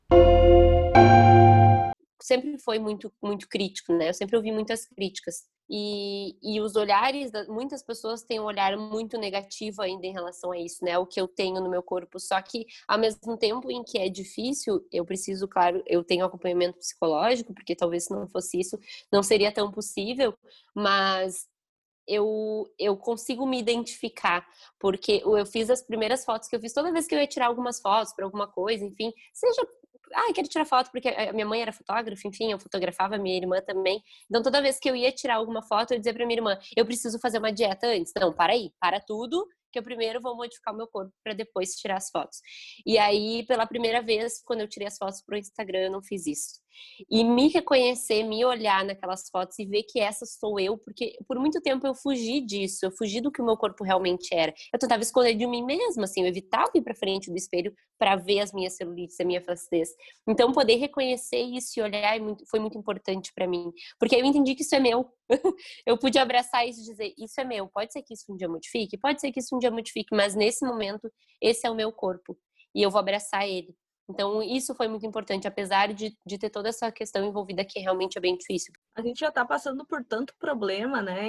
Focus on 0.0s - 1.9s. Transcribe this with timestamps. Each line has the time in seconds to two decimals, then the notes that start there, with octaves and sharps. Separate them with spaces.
0.11 E1 F4 C5
0.95 G#2 A#3 F4 G5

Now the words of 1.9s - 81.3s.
sempre foi muito, muito crítico, né? Eu sempre ouvi muitas críticas. E, e os olhares, muitas pessoas têm um olhar muito negativo ainda em relação a isso, né? O que eu tenho no meu corpo. Só que, ao mesmo tempo em que é difícil, eu preciso, claro, eu tenho acompanhamento psicológico, porque talvez se não fosse isso, não seria tão possível, mas eu, eu consigo me identificar, porque eu fiz as primeiras fotos que eu fiz, toda vez que eu ia tirar algumas fotos para alguma coisa, enfim, seja ah, quero tirar foto porque a minha mãe era fotógrafa, enfim, eu fotografava, minha irmã também. Então, toda vez que eu ia tirar alguma foto, eu dizia pra minha irmã: eu preciso fazer uma dieta antes. Não, para aí, para tudo, que eu primeiro vou modificar o meu corpo para depois tirar as fotos. E aí, pela primeira vez, quando eu tirei as fotos pro Instagram, eu não fiz isso. E me reconhecer, me olhar naquelas fotos e ver que essa sou eu, porque por muito tempo eu fugi disso, eu fugi do que o meu corpo realmente era. Eu tentava esconder de mim mesma, assim, eu evitava ir para frente do espelho para ver as minhas celulites, a minha flacidez. Então, poder reconhecer isso e olhar é foi muito importante para mim, porque eu entendi que isso é meu. eu pude abraçar isso e dizer: Isso é meu. Pode ser que isso um dia modifique, pode ser que isso um dia modifique, mas nesse momento, esse é o meu corpo e eu vou abraçar ele. Então, isso foi muito importante, apesar de, de ter toda essa questão envolvida que realmente é bem difícil. A gente já está passando por tanto problema, né?